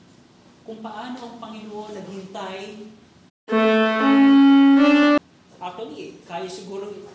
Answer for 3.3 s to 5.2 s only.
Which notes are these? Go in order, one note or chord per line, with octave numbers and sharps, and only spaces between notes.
A3
C#4
D4